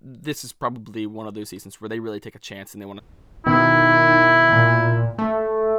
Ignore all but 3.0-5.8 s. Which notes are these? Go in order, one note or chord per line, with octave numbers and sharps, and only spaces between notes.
B2 D#3 E4
A#2
A3